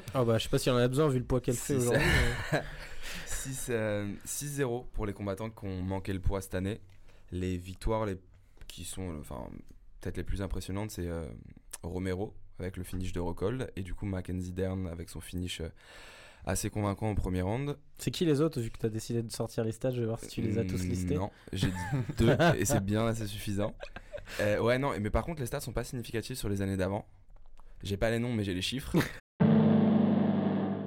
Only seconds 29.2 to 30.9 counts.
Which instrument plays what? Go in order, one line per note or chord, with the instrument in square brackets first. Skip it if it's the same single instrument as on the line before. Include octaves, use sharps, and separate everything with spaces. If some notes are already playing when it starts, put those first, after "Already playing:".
[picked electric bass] G#2 D#3 G3 A3